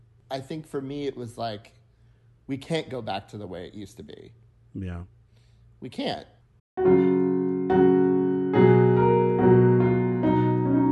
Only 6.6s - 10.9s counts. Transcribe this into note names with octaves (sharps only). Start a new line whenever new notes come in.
F#4
C#3 F#3 F4
C#3 F#3 F#4
B2 F#3 G#4
A#4
B2 F#3 F#4
F4
B2 F#3 D#4
C#4
D#4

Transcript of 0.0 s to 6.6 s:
I think for me, it was like we can't go back to the way it used to be Yeah. we can't